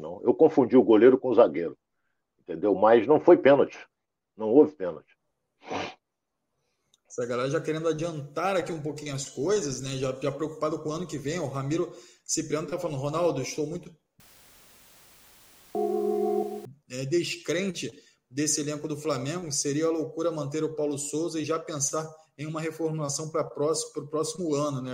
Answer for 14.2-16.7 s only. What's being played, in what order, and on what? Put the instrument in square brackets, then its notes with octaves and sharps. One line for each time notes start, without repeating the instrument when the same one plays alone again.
[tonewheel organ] G#3 F4 F#4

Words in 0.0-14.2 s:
não. Eu confundi o goleiro com o zagueiro, entendeu? Mas não foi pênalti, não houve pênalti. Essa galera já querendo adiantar aqui um pouquinho as coisas, né? Já, já preocupado com o ano que vem. O Ramiro Cipriano está falando, Ronaldo, estou muito